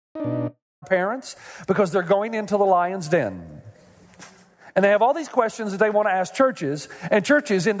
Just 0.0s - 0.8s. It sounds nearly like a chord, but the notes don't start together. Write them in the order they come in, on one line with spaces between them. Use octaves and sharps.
D#4 D4 B2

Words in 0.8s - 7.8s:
parents because they're going into the lion's den. And they have all these questions that they want to ask churches, and churches end